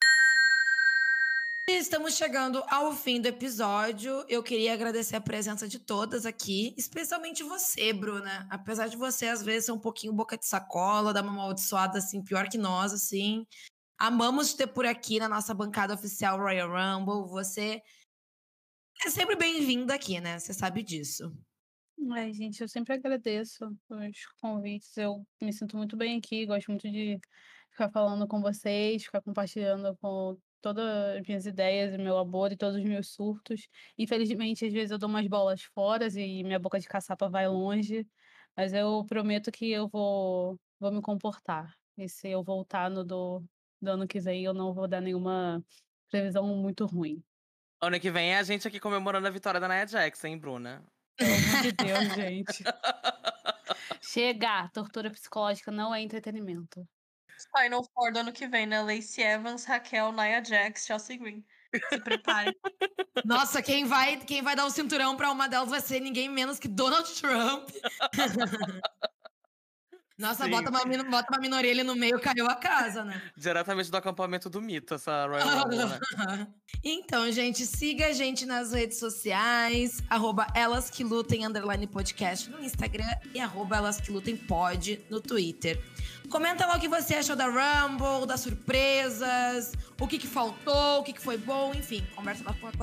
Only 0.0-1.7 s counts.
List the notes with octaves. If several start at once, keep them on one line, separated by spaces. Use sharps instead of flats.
G6 A#6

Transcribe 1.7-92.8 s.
estamos chegando ao fim do episódio. Eu queria agradecer a presença de todas aqui, especialmente você, Bruna. Apesar de você, às vezes, ser um pouquinho boca de sacola, dar uma amaldiçoada, assim, pior que nós, assim. Amamos te ter por aqui na nossa bancada oficial Royal Rumble. Você é sempre bem-vinda aqui, né? Você sabe disso. Ai, gente, eu sempre agradeço os convites. Eu me sinto muito bem aqui, gosto muito de ficar falando com vocês, ficar compartilhando com todas as minhas ideias, meu labor e todos os meus surtos. Infelizmente, às vezes eu dou umas bolas fora e minha boca de caçapa vai longe, mas eu prometo que eu vou, vou me comportar. E se eu voltar no do, do ano que vem eu não vou dar nenhuma previsão muito ruim. Ano que vem é a gente aqui comemorando a vitória da Nia Jackson, hein, Bruna? Pelo amor de Deus, gente. Chega! Tortura psicológica não é entretenimento. Final Four do ano que vem, né? Lacey Evans, Raquel, Nia Jax, Chelsea Green. Se preparem. Nossa, quem vai, quem vai dar o um cinturão pra uma delas vai ser ninguém menos que Donald Trump. Nossa, bota uma, bota uma minoria ali no meio, caiu a casa, né? Diretamente do acampamento do mito, essa Royal Rumble, né? Então, gente, siga a gente nas redes sociais, arroba elas que lutem, underline podcast no Instagram e arroba elas que lutem pod no Twitter. Comenta lá o que você achou da Rumble, das surpresas, o que, que faltou, o que, que foi bom, enfim, conversa lá com